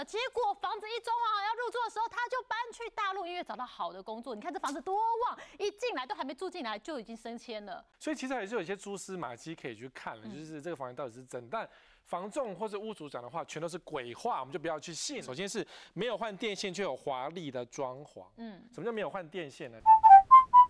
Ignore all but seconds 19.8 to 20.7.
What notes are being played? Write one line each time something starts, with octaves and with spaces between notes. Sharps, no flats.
A5
A5
G5
C6
B5